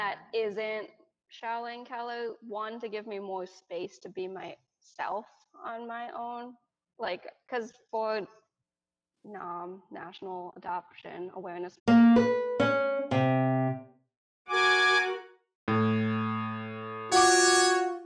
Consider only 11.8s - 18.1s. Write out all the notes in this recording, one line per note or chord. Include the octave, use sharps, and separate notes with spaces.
A#3
B4
C#4
C3
F#4 A#4 G#5 D6
A2
F4 F#4 C#5 F#5 D6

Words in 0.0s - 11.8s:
that isn't Xiaoling Keller, one to give me more space to be myself on my own. Like, because for NAM, National Adoption Awareness